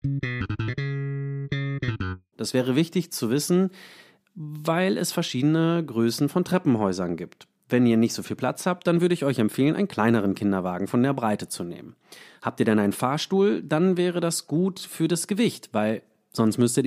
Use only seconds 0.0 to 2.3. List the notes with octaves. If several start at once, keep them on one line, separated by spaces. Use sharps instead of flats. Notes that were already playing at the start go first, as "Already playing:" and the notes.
C#3
B2
F#2
G#2
A2
B2
C#3
C#3
B2
A2
F#2